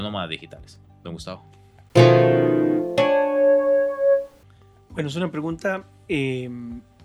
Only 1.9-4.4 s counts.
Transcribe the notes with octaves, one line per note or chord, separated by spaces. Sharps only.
B2 D#3 F3 A3 C#4 C6
D4 C#5 F#5 G#5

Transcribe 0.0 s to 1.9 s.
nómadas digitales. Don Gustavo.